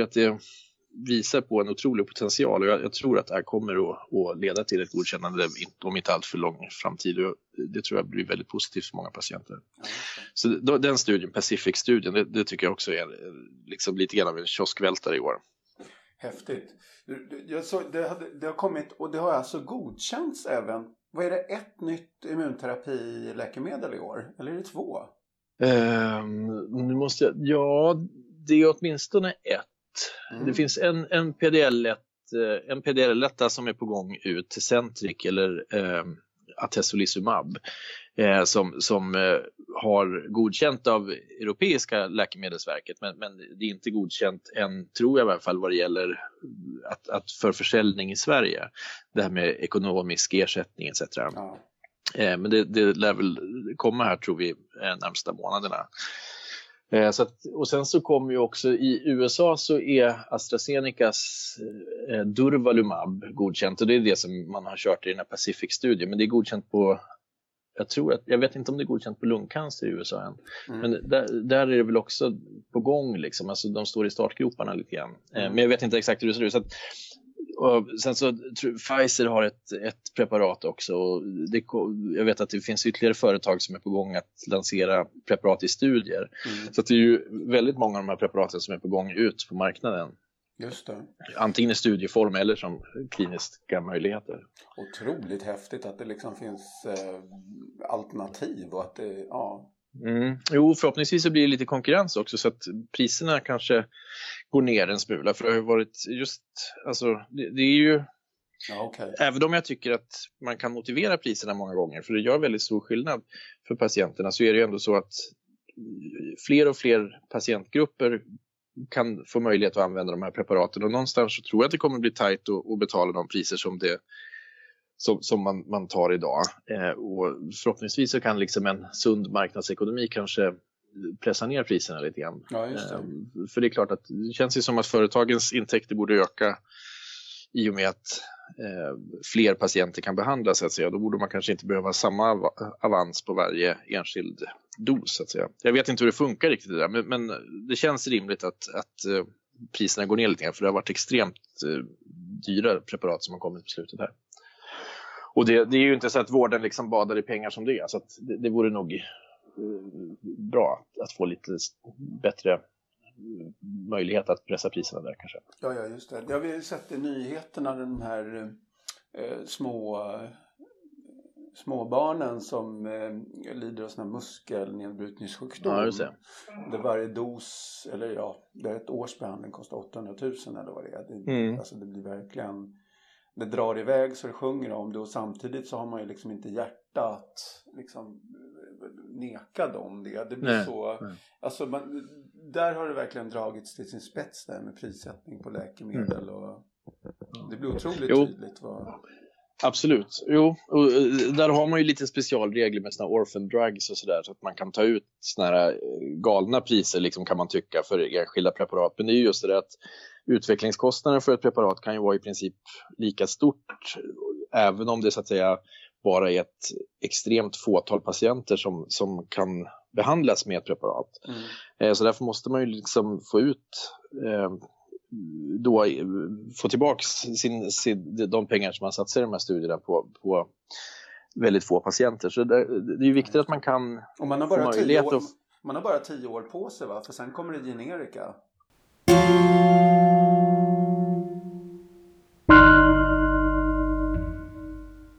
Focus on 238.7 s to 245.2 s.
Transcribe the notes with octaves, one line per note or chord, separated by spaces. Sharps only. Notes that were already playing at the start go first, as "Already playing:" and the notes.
F3 F#3 F4
G1 D#4 D5 C6 F6 F#6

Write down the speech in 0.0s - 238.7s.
att det visar på en otrolig potential och jag, jag tror att det här kommer att, att, leda till ett godkännande om inte allt för lång framtid. Och det tror jag blir väldigt positivt för många patienter. Ja, Så då, den studien, Pacific-studien, det, det, tycker jag också är liksom lite grann av en kioskvältare i år. Häftigt. Jag så, det, hade, det har kommit och det har alltså godkänts även. Vad är det, ett nytt immunterapiläkemedel i år? Eller är det två? Um, nu måste jag, ja, det är åtminstone ett. Mm. Det finns en, en PDL-1 eh, en PDL som är på gång ut, till Centric eller eh, Atezolizumab, eh, som, som eh, har godkänt av Europeiska läkemedelsverket men, men det är inte godkänt än, tror jag i alla fall, vad det gäller att, att för försäljning i Sverige. Det här med ekonomisk ersättning etc. Ja. Eh, men det, det lär väl komma här tror vi eh, närmsta månaderna. Eh, så att, och sen så kommer ju också i USA så är AstraZenecas eh, Durvalumab godkänt och det är det som man har kört i den här Pacific-studien. Men det är godkänt på, jag tror att, jag vet inte om det är godkänt på lungcancer i USA än. Mm. Men där, där, är det väl också på gång liksom, alltså de står i startgroparna lite grann. Eh, mm. men jag vet inte exakt hur det ser ut. Så att, och sen så Pfizer har ett, ett preparat också. Och det, jag vet att det finns ytterligare företag som är på gång att lansera preparat i studier. Mm. Så det är ju väldigt många av de här preparaten som är på gång ut på marknaden. Just det. Antingen i studieform eller som kliniska möjligheter. Otroligt häftigt att det liksom finns eh, alternativ och att det, ja, Mm. Jo, förhoppningsvis så blir det lite konkurrens också så att priserna kanske går ner en smula. För det har ju varit just, alltså det, det är ju, ja, okay. även om jag tycker att man kan motivera priserna många gånger, för det gör väldigt stor skillnad för patienterna, så är det ju ändå så att fler och fler patientgrupper kan få möjlighet att använda de här preparaten och någonstans så tror jag att det kommer bli tajt att betala de priser som det som, som man, man tar idag. Eh, och förhoppningsvis så kan liksom en sund marknadsekonomi kanske pressa ner priserna lite grann. Ja, det. Eh, för det är klart att det känns ju som att företagens intäkter borde öka i och med att eh, fler patienter kan behandlas. Så att säga. Då borde man kanske inte behöva samma av avans på varje enskild dos. Så att säga. Jag vet inte hur det funkar riktigt det där, men, men det känns rimligt att, att eh, priserna går ner lite grann för det har varit extremt eh, dyra preparat som har kommit på slutet här. Och det, det, är ju inte så att vården liksom badar i pengar som det är. Så det, det vore nog bra att få lite bättre möjlighet att pressa priserna där kanske. Ja, ja just det. Det har vi sett i nyheterna, den här eh, små småbarnen som eh, lider av här muskelnedbrytningssjukdom. Ja, det. Där varje dos, eller ja, där ett års behandling kostar 800 000 eller vad det är. Det, mm. Alltså det blir verkligen det drar iväg så det sjunger om det och samtidigt så har man ju liksom inte hjärta att liksom neka dem det. Det blir nej, så, nej. alltså man, där har det verkligen dragits till sin spets där med prissättning på läkemedel. Och det blir otroligt Jo. tydligt vad... Absolut. Jo, och eh, där har man ju lite specialregler med såna orphan drugs och sådär. Så att man kan ta ut såna här eh, galna priser liksom kan man tycka för enskilda preparat. Men det är ju just det där att utvecklingskostnaden för ett preparat kan ju vara i princip lika stort. Även om det så att säga bara är ett extremt fåtal patienter som, som kan behandlas med ett preparat. Mm. Eh, Så därför måste man ju liksom få ut eh, då eh, få tillbaka sin, sin, de pengar som man satsar i de här studierna på, på väldigt få patienter. Så det, det är ju viktigt att man kan Och man har, få bara tio möjlighet år, att... man har bara tio år på sig va? För sen kommer det generika.